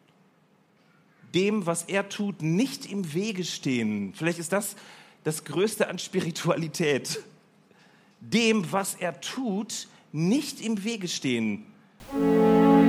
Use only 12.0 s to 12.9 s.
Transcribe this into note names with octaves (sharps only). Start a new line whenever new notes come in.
F3 A3 C#4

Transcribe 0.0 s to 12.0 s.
dem, was er tut, nicht im Wege stehen. Vielleicht ist das das Größte an Spiritualität. Dem, was er tut, nicht im Wege stehen.